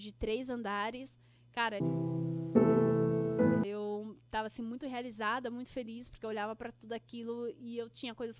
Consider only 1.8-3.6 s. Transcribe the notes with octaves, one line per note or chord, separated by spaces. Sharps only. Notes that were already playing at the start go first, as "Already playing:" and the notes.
Already playing: C3 E3
C3 E3 A3 A4
A2 E3 B3 B4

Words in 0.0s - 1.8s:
de três andares cara,